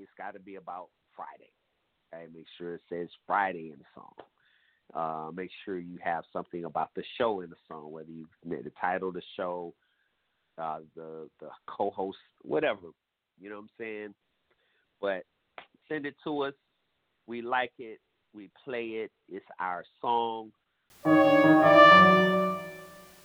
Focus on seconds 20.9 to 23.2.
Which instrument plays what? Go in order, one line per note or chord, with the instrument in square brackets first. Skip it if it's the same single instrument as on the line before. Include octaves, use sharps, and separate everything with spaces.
[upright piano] D#3 D#4 [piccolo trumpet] C#5
[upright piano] D4
D#3 D#4
[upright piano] E3 E4 [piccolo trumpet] D5
[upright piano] F#3 F#4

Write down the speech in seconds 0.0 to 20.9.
It's got to be about Friday. Okay, make sure it says Friday in the song. Uh, make sure you have something about the show in the song, whether you the title of the show, uh, the the co-host, whatever. You know what I'm saying? But send it to us. We like it. We play it. It's our song,